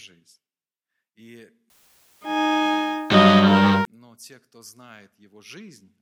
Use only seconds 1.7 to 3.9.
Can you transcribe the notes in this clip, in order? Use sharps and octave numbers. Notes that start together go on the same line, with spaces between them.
D#4 G#5
G2 F#3 D#5
A#4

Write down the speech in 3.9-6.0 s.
но те, кто знает его жизнь,